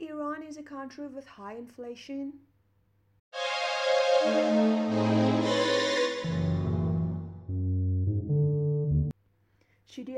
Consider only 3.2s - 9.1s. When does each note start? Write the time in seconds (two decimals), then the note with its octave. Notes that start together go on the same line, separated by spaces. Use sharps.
3.31 C5 C#5 D#5 F5 G#5
4.19 A3 D#4
4.86 A2 C4 D#4 E4 G#4
5.40 B4 C#5 B5 C6 A6 A#6
6.24 F#1 F#2 A#2 E3
6.65 A2 E3
7.48 F#2
8.07 G#2
8.29 D3
8.90 D#2